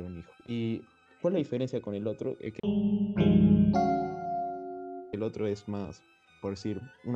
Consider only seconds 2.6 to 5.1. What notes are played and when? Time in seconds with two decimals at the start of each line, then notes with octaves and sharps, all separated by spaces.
2.63 A1 G3 G#3
3.16 C2 G2 D#3 F3 G3 G#3
3.73 C#4 F#4 F5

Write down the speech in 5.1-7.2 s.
el otro es más, por decir, un